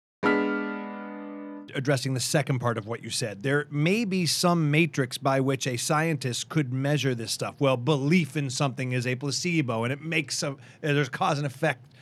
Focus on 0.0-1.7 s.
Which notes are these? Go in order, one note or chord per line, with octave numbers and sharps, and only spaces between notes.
G#3 B3 D4 F6 B6